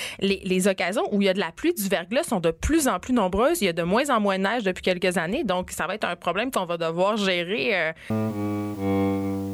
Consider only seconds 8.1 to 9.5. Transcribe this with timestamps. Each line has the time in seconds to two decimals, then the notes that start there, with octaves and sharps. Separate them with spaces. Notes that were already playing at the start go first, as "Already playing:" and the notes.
Already playing: A2
8.35 G#2
8.79 G2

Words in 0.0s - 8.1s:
Les, les occasions où il y a de la pluie, du verglas sont de plus en plus nombreuses. Il y a de moins en moins de neige depuis quelques années, donc ça va être un problème qu'on va devoir gérer euh,